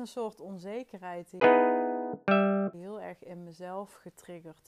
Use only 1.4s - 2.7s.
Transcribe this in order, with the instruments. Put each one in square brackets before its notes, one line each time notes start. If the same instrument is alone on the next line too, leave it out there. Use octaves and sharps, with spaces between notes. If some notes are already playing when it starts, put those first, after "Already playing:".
[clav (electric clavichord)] B3 D#4 E4 G#4 B4
G3 E5